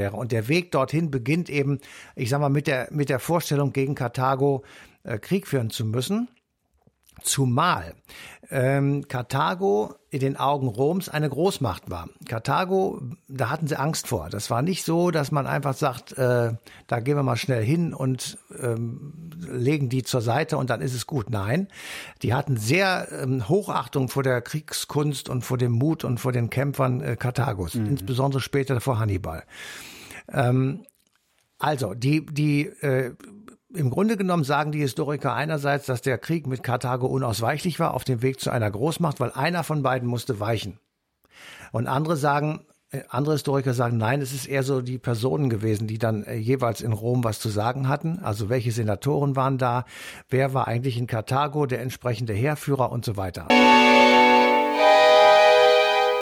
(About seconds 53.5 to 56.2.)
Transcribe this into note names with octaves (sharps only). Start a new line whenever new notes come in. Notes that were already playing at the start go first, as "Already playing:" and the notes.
Already playing: B3 D4 F#4 A4 C#5
G#4 B4 D#5 G5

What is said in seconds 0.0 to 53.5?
wäre. Und der Weg dorthin beginnt eben, ich sag mal, mit der mit der Vorstellung gegen Karthago Karthago äh, Krieg führen zu müssen. Zumal ähm, Karthago in den Augen Roms eine Großmacht war. Karthago, da hatten sie Angst vor. Das war nicht so, dass man einfach sagt, äh, da gehen wir mal schnell hin und ähm, legen die zur Seite und dann ist es gut. Nein, die hatten sehr ähm, Hochachtung vor der Kriegskunst und vor dem Mut und vor den Kämpfern äh, Karthagos, mhm. insbesondere später vor Hannibal. Ähm, also die die äh, im Grunde genommen sagen die Historiker einerseits, dass der Krieg mit Karthago unausweichlich war auf dem Weg zu einer Großmacht, weil einer von beiden musste weichen. Und andere sagen, äh, andere Historiker sagen, nein, es ist eher so die Personen gewesen, die dann äh, jeweils in Rom was zu sagen hatten. Also welche Senatoren waren da, wer war eigentlich in Karthago der entsprechende Heerführer und so weiter.